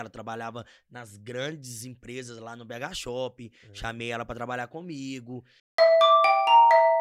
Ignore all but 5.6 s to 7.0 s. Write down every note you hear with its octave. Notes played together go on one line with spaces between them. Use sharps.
E5
D6
G5
A#5
E5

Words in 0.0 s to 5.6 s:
Ela trabalhava nas grandes empresas lá no BH Shop. É. Chamei ela pra trabalhar comigo.